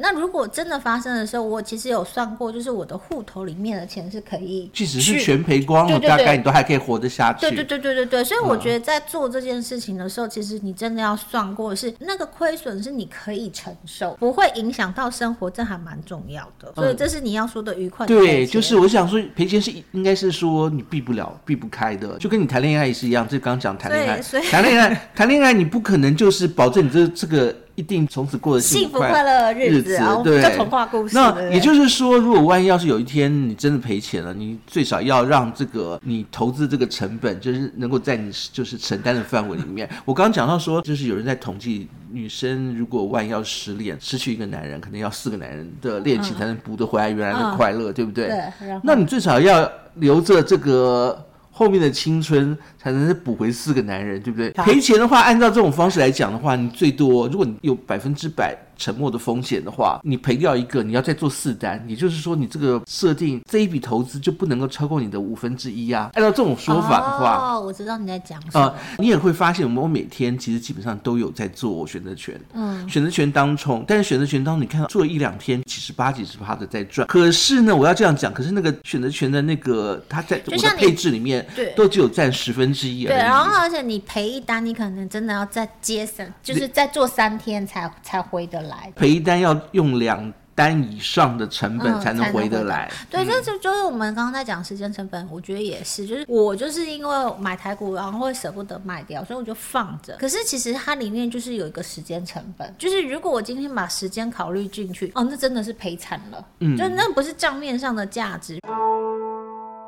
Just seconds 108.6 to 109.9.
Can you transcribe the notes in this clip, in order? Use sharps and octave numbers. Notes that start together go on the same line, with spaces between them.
A3 A4 B4 G#5